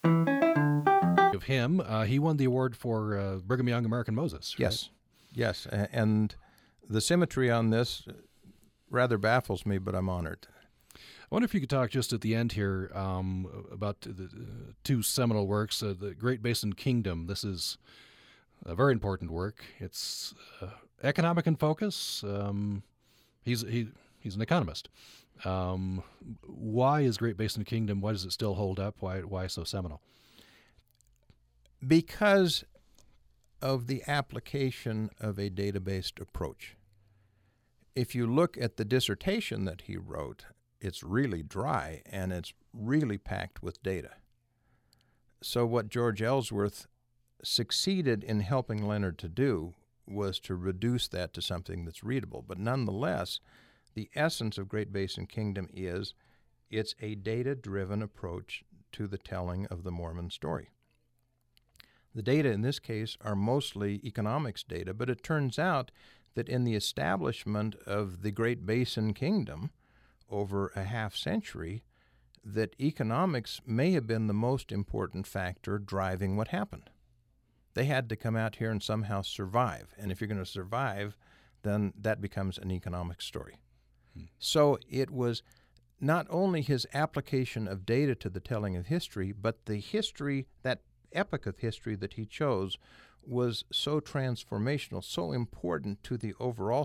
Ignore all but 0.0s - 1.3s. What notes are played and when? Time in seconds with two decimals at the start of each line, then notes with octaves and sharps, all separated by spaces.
0.05 E3
0.27 C#4
0.42 E4
0.56 D3
0.87 G4
1.02 F2
1.18 G4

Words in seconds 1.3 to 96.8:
of him. Uh, he won the award for uh, Brigham Young American Moses. Right? Yes, yes, and the symmetry on this rather baffles me, but I'm honored. I wonder if you could talk just at the end here um, about the uh, two seminal works, uh, the Great Basin Kingdom. This is a very important work. It's uh, economic in focus. Um, he's he, he's an economist. Um, why is Great Basin Kingdom? Why does it still hold up? Why why so seminal? Because of the application of a data based approach if you look at the dissertation that he wrote, it's really dry and it's really packed with data. So, what George Ellsworth succeeded in helping Leonard to do was to reduce that to something that's readable. But nonetheless, the essence of Great Basin Kingdom is it's a data driven approach to the telling of the Mormon story. The data in this case are mostly economics data, but it turns out that in the establishment of the Great Basin Kingdom over a half century, that economics may have been the most important factor driving what happened. They had to come out here and somehow survive. And if you're going to survive, then that becomes an economic story. Hmm. So it was not only his application of data to the telling of history, but the history, that epoch of history that he chose, was so transformational, so important to the overall